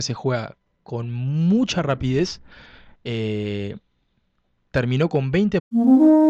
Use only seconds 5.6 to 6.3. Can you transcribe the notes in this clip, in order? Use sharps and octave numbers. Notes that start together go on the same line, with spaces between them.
A#3
C4
D#4